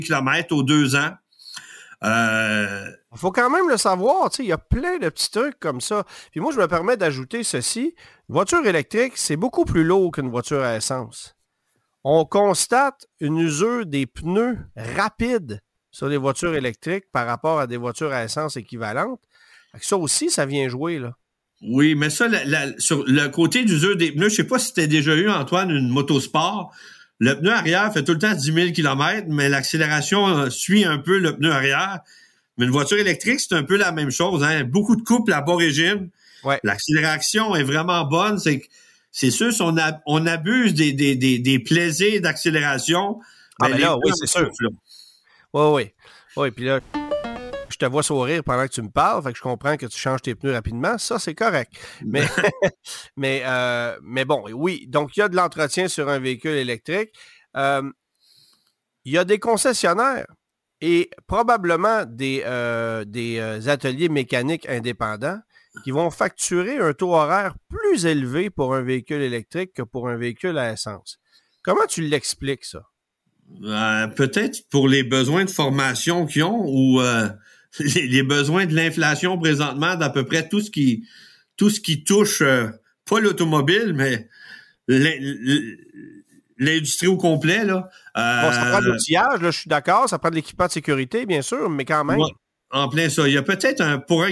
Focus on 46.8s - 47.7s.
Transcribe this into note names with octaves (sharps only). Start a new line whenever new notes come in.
D4
D5
A#3
B3
C#5